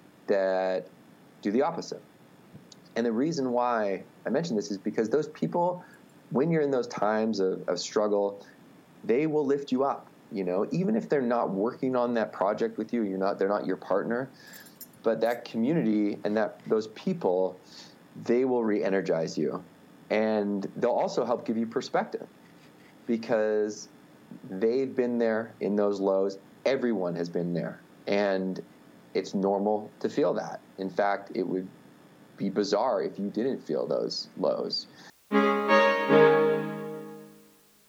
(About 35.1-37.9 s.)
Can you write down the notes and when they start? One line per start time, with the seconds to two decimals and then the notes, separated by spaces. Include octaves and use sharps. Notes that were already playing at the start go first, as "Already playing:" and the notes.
35.31 G#3 C#4 G#4
35.69 G#3 D#4 A#4 C#5
36.09 D#3 G#3 C#4